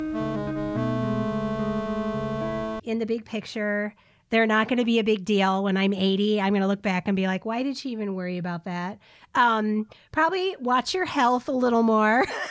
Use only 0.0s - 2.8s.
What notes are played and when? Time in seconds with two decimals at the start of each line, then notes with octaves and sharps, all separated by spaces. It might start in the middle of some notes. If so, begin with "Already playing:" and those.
Already playing: D#4
0.13 A3
0.20 C#2
0.34 G#3
0.47 D#4
0.54 G#3
0.75 B2 A3
1.03 G#3
1.31 C#2
1.59 G#3
1.86 G#3
2.13 C#2
2.41 E4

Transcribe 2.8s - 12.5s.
in the big picture they're not going to be a big deal when I'm 80. I'm going to look back and be like, why did she even worry about that? Um, probably watch your health a little more.